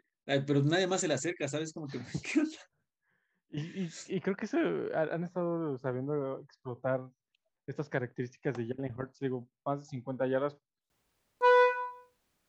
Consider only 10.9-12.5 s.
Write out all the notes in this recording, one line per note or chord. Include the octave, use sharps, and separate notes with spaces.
B4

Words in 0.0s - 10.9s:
pero nadie más se le acerca, ¿sabes? Como que. y, y, creo que eso, han estado sabiendo explotar estas características de Jalen Hurts, digo, más de 50 yardas